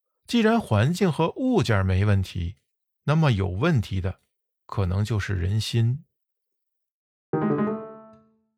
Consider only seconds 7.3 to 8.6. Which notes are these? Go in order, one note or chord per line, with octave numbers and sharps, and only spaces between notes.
D#3
G#3
D3
G#3
A3